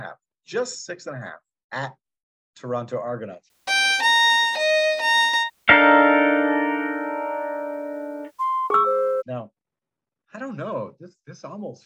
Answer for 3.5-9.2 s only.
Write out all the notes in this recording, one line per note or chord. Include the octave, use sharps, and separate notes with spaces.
G5
A#5
D#5
A#5
D4 D#4 A4 A#4 F5
C6
G#4 C#6 E6
C5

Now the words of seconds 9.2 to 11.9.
Now, I don't know. This this almost